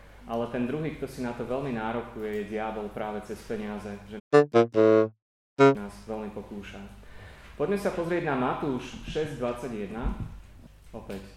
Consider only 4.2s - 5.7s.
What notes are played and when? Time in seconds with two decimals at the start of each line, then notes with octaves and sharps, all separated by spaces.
4.33 D3
4.55 A#2
4.76 A2
5.60 C#3